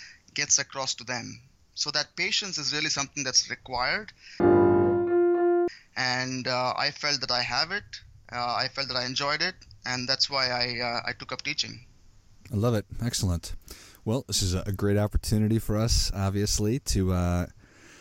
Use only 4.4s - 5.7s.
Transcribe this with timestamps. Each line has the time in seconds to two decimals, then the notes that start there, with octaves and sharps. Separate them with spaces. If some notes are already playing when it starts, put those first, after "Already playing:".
Already playing: A1 G2 D3 G3 B3 F4
5.07 F4
5.34 F4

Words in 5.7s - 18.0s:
and uh, I felt that I have it. Uh, I felt that I enjoyed it, and that's why I uh, I took up teaching. I love it. Excellent. Well, this is a great opportunity for us, obviously, to uh,